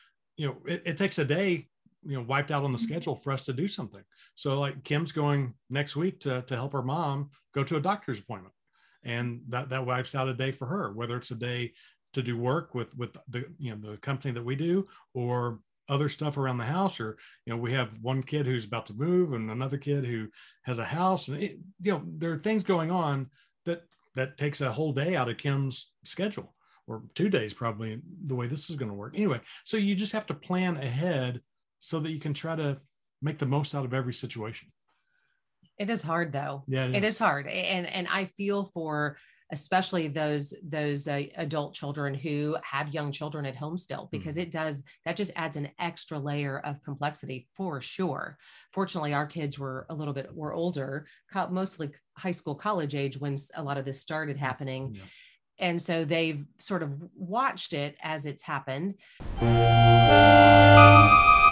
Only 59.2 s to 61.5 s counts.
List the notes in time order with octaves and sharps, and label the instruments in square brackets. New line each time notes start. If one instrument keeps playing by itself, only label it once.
[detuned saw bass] A#2 [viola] F5 G5
[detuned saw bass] G#2 [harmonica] D4
[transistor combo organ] D6 D#6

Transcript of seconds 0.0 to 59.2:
you know, it, it takes a day you know wiped out on the mm-hmm. schedule for us to do something so like kim's going next week to, to help her mom go to a doctor's appointment and that that wipes out a day for her whether it's a day to do work with with the you know the company that we do or other stuff around the house or you know we have one kid who's about to move and another kid who has a house and it, you know there are things going on that that takes a whole day out of kim's schedule or two days probably the way this is going to work. Anyway so you just have to plan ahead so that you can try to make the most out of every situation. It is hard though. Yeah it, it is. is hard. And and i feel for especially those those uh, adult children who have young children at home still because mm-hmm. it does that just adds an extra layer of complexity for sure fortunately our kids were a little bit were older mostly high school college age when a lot of this started happening yeah. and so they've sort of watched it as it's happened